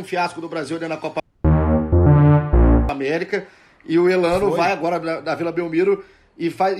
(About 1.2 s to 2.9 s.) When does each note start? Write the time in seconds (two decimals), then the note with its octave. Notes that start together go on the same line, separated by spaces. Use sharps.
1.44 D#2
1.92 F2
2.06 D3
2.53 A#1